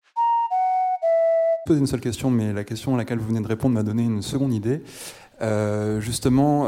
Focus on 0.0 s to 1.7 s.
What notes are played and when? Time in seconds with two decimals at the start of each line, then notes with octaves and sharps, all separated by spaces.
0.17 A#5
0.51 F#5
1.02 E5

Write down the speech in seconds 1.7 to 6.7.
poser une seule question, mais la question à laquelle vous venez de répondre m'a donné une seconde idée. Euh, justement,